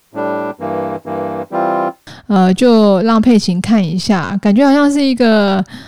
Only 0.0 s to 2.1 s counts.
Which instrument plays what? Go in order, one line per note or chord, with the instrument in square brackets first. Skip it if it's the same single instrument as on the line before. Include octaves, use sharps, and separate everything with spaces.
[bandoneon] A2 G3 D4
G2 E3 A#3
G2 E3 A#3
E3 G3 C4 F4